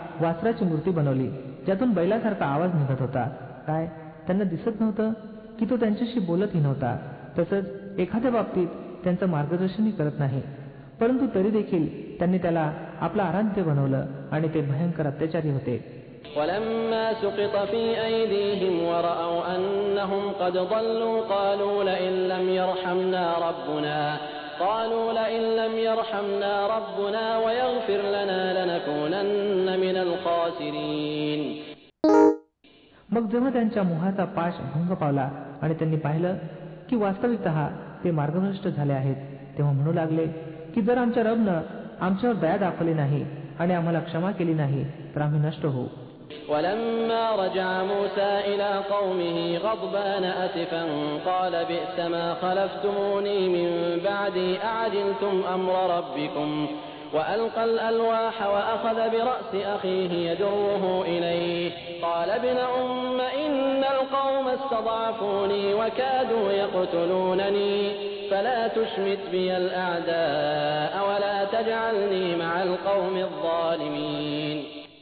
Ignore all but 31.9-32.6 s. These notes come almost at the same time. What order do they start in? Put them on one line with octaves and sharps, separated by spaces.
D#4 G#4 A#4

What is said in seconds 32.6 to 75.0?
मग जेव्हा त्यांच्या मोहाचा पाश भंग पावला आणि त्यांनी पाहिलं की वास्तविकत ते मार्गभ्रष्ट झाले आहेत तेव्हा म्हणू लागले की जर आमच्या रबनं आमच्यावर दया दाखवली नाही आणि आम्हाला क्षमा केली नाही तर आम्ही नष्ट होऊ ولما رجع موسى إلى قومه غضبان أسفا قال بئس ما خلفتموني من بعدي أعجلتم أمر ربكم وألقى الألواح وأخذ برأس أخيه يجره إليه قال ابن أم إن القوم استضعفوني وكادوا يقتلونني فلا تشمت بي الأعداء ولا تجعلني مع القوم الظالمين